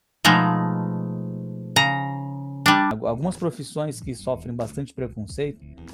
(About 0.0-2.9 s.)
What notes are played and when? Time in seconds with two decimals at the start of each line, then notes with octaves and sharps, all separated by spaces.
0.25 B2 F3 G#3 A3 D#4
1.76 C#3 A#5
2.66 G3 D4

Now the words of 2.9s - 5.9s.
Algumas profissões que sofrem bastante preconceito,